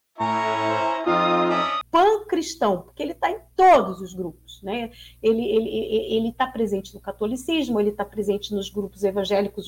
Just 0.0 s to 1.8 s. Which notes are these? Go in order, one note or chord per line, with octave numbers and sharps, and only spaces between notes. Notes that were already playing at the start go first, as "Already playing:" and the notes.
A2 C#4 E4 A#5 C#6
C5
F2 C4 D#4 F4 D#6
C#4 D4 E5 D#6